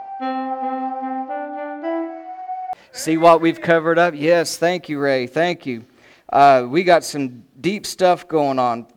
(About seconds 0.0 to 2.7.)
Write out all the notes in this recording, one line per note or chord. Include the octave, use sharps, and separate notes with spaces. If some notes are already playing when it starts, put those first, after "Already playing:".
Already playing: G5
C4
C4
C4
D4
D4
E4 F#5 G5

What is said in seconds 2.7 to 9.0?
See what we've covered up? Yes, thank you, Ray. Thank you. Uh, we got some deep stuff going on.